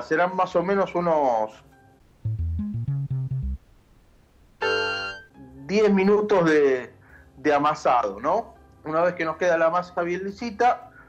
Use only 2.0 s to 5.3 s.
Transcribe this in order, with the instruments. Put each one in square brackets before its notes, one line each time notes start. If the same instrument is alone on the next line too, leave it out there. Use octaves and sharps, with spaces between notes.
[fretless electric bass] A2
E2
G#3
A#2
C#3
C3
C3
C2
[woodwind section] G2 [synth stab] A4 [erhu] F6 [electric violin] G6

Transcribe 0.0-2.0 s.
Serán más o menos unos